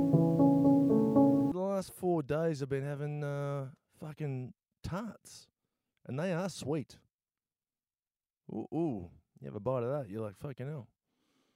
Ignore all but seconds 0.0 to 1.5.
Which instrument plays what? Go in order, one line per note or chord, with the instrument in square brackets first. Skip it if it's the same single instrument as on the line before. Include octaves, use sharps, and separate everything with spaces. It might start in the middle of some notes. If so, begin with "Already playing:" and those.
Already playing: [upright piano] E3 C#4
E3
C#4
C#4
A3
C#4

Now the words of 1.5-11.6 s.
the last four days, I've been having uh, fucking tarts and they are sweet. Ooh, ooh, you have a bite of that, you're like, fucking hell.